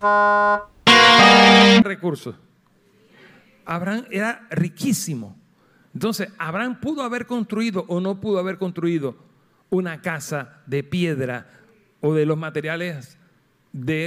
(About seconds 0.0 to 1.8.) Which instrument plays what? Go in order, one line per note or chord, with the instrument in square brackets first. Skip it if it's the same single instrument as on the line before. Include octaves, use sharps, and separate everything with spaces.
[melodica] G#3
[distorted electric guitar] A#3 [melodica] F#4 C6 [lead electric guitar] B4 A#5
[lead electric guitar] G3 [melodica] B3 G#4 D#5